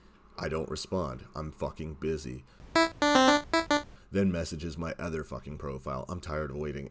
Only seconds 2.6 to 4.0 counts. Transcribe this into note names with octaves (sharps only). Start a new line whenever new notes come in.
E4
D4
C4
D4
E4
D4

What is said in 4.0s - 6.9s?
Then messages my other fucking profile. I'm tired of waiting.